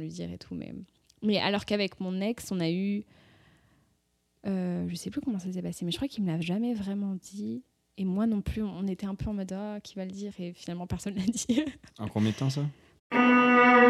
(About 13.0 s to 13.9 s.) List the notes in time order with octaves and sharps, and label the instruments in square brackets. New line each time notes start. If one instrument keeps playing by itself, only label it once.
[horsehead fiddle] B3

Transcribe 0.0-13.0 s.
lui dire et tout. Mais, mais alors qu'avec mon ex, on a eu. Euh, je sais plus comment ça s'est passé, mais je crois qu'il me l'a jamais vraiment dit. Et moi non plus, on était un peu en mode, ah, qui va le dire? Et finalement, personne l'a dit. En combien de temps ça?